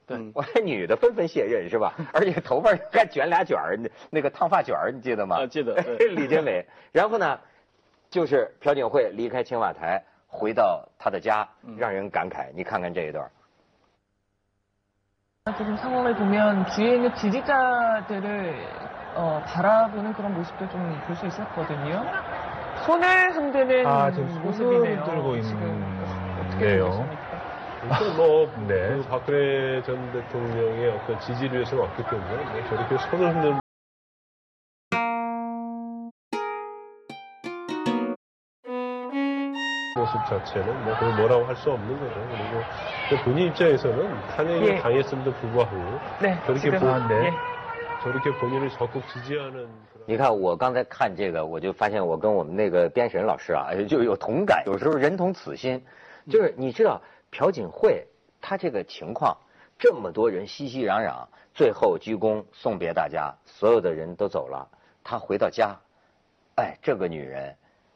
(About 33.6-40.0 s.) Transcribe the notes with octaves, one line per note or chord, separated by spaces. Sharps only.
A#3
G#4 A#4
G5
F4 D6
D#4 F#4
F#3 A#3 B3 C#5
B3
C#4
A#5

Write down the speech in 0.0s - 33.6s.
对 我看女的纷纷卸任是吧？而且头发还卷俩卷儿，那那个烫发卷儿，你记得吗？啊记得李珍美。然后呢，就是朴槿惠离开青瓦台，回到她的家，嗯让人感慨。你看看这一段。 지금 상황을 보면 뒤에 있는 지지자들을 어, 바라보는 그런 모습도 좀 볼 수 있었거든요. 손을 흔드는 아, 지금 손을 모습이네요. 흔들고 지금 있네요. 어떻게 보고 있습니까? 일단 뭐, 네, 박근혜 전 대통령의 어떤 지지를 위해서 왔기 때문에 뭐 저렇게 손을 흔드는